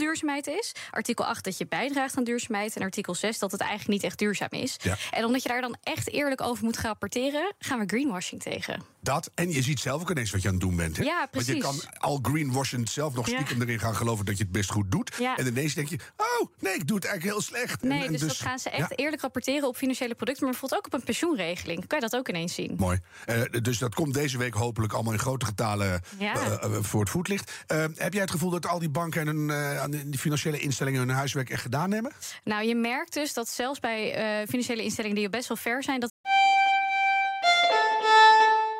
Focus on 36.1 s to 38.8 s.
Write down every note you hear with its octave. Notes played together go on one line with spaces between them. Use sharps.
G5
G5
F5
A4
A4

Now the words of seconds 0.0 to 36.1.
duurzaamheid is. Artikel 8, dat je bijdraagt aan duurzaamheid. En artikel 6, dat het eigenlijk niet echt duurzaam is. Ja. En omdat je daar dan echt eerlijk over moet gaan rapporteren, gaan we greenwashing tegen. Dat, en je ziet zelf ook ineens wat je aan het doen bent. Hè? Ja, Want je precies. kan al greenwashend zelf nog Ja. stiekem erin gaan geloven dat je het best goed doet. Ja. En ineens denk je, oh nee, ik doe het eigenlijk heel slecht. Nee, En- en dus, dat gaan ze echt eerlijk rapporteren op financiële producten, maar bijvoorbeeld ook op een pensioenregeling. Kan je dat ook ineens zien? Mooi. Eh, dus dat komt deze week hopelijk allemaal in grote getalen Ja. eh, eh, voor het voetlicht. Heb jij het gevoel dat al die banken en hun, die financiële instellingen hun huiswerk echt gedaan hebben? Nou, je merkt dus dat zelfs bij financiële instellingen die best wel ver zijn, dat